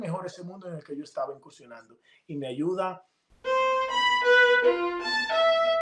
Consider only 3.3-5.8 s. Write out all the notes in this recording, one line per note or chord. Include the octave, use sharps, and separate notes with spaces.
C5
B5
B4
F4
A5
E5